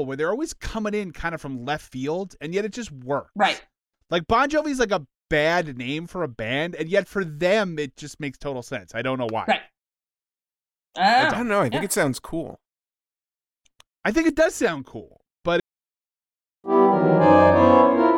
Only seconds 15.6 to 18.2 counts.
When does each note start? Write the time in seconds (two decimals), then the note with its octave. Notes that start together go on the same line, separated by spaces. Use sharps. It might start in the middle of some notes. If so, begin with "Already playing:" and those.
16.67 G3 B3 E4 G4
16.90 D#3 E3 F#3 A#4
17.19 F#2 D#4 C5 D5 G#5
17.52 B3 C#4 E4 C5 C#5
17.95 E4 F4 A#4